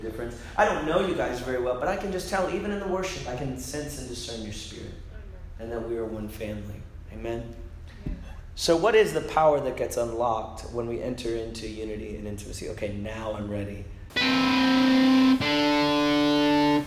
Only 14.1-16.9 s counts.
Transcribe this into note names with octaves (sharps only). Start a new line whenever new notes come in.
C4 B4
D3